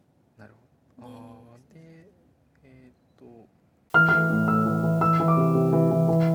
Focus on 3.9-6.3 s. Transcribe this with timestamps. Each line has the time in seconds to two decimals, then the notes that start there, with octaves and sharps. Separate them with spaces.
3.94 E3 F6
4.09 E3 F6
4.30 A2
4.48 A2 E6
4.66 E3
4.84 E3
5.01 E3 E6
5.20 E3
5.28 D6
5.37 C3
5.55 C3
5.73 E3
5.91 E3
6.08 E3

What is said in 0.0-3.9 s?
なるほど。ああでえっ、と